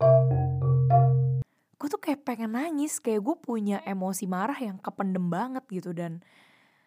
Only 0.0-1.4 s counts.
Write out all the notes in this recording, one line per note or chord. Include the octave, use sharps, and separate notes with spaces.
C3 E5
F2
C3
C3 F5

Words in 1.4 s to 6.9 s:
gue tuh kayak pengen nangis kayak gue punya emosi marah yang kependem banget gitu dan